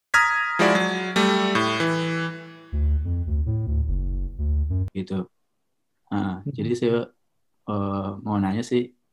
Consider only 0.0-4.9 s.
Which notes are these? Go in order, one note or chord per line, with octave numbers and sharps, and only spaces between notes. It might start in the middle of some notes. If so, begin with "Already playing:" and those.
A#5 D#6 F6 G#6 A#6 B6
F3 G#3 E4 F#4 D5
F#3
G3 A3
A2
E3
D2
F2
D2
A2
D2
F#1
D2
F#2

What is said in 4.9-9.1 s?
gitu. Nah hmm. jadi saya uh, mau nanya sih